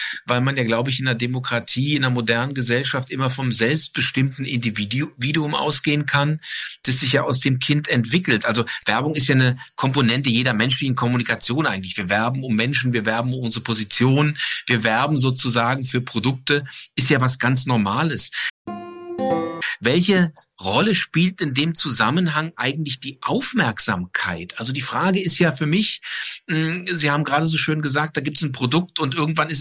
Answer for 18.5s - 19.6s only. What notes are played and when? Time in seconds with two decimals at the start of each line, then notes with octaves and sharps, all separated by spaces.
18.67 F4
19.18 C4
19.30 E3